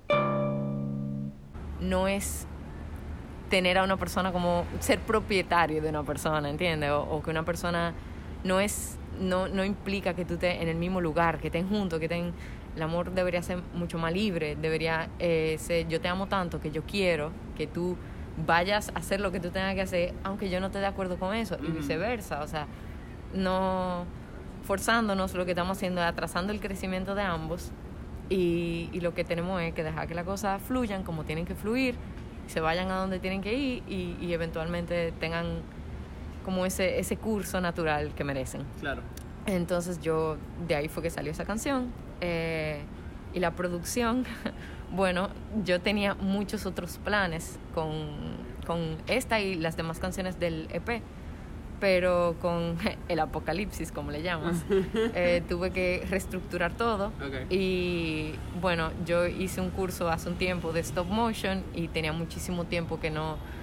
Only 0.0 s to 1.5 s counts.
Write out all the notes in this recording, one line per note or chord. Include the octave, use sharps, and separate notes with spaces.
C#2 D5